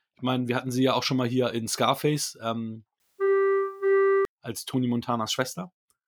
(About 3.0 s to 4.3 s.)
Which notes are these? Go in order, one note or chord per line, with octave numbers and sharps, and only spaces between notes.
G4
G4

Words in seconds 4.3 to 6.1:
als Tony Montanas Schwester.